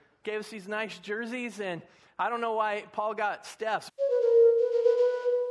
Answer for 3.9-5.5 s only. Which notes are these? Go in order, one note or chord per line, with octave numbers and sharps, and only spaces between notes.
C#5
B4
A#4
B4
A#4
B4
B4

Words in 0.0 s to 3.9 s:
Gave us these nice jerseys, and I don't know why Paul got Steph's.